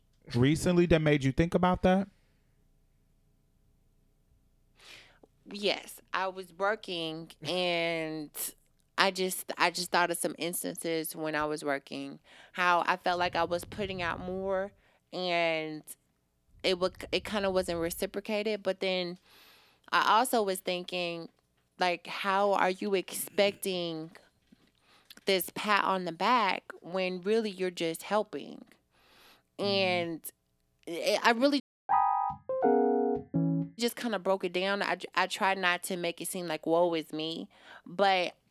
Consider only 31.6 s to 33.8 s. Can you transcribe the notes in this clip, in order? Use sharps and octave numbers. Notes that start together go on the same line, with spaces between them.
G5 G#5 A#5 B5 D#6
C5
B3 C#4 G#4 A#4 F5 F#5
E3 C#4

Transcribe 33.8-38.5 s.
just kind of broke it down. I, I tried not to make it seem like woe is me, but